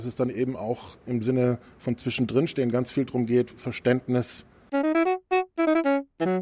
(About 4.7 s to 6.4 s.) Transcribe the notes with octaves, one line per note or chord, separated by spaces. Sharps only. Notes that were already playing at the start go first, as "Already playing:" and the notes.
C#4
D#4
E4
F#4
F#4
E4
D#4
E4
C#4
E3
F#3